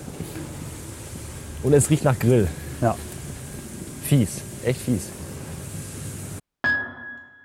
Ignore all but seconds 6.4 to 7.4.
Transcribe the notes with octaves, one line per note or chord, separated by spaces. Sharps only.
G#6